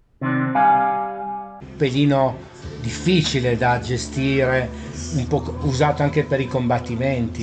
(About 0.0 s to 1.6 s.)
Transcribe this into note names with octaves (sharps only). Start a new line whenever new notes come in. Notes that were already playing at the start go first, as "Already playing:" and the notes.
C3 D#3 C4 D4
G3 F5 G#5